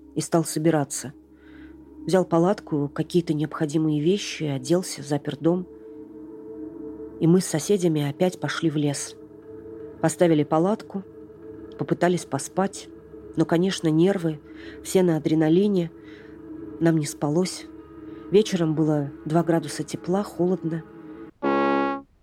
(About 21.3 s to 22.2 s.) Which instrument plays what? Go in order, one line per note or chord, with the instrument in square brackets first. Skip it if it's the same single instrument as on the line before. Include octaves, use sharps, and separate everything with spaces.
[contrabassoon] C#2 [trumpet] C#4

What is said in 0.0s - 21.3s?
и стал собираться. Взял палатку, какие-то необходимые вещи, оделся, запер дом. И мы с соседями опять пошли в лес. Поставили палатку, попытались поспать. Но, конечно, нервы, все на адреналине. Нам не спалось. Вечером было 2 градуса тепла, холодно.